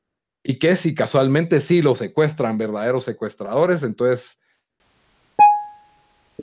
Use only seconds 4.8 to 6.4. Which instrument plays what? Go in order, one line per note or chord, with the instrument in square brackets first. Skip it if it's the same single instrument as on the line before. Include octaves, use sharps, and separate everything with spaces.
[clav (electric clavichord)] G#5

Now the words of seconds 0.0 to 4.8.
Y que si casualmente sí lo secuestran verdaderos secuestradores, entonces